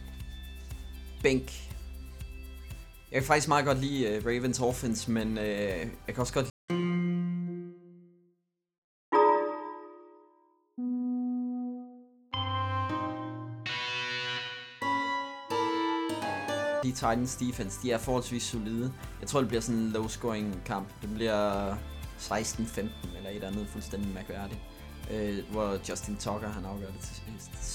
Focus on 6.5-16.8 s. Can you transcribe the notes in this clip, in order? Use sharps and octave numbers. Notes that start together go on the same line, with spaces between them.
F3
D#4 F4 G#4 D5 A#5 D#6
B3
G2 C4 C6
A#2 D#4
F#4 B4
C#4 B5
E4 A4 A#4 D5
D#4
G2 C#3 G#5
D4 D5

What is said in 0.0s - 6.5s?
Bænk. Jeg kan faktisk meget godt lide uh, Ravens offense, men uh, jeg kan også godt